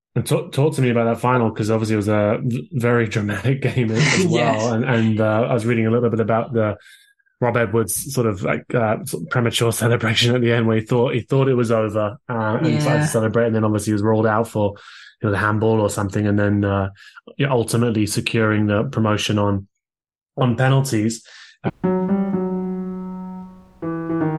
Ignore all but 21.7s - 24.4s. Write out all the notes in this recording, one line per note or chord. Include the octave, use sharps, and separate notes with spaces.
F#3
G3
F#3
E3
E3
D#3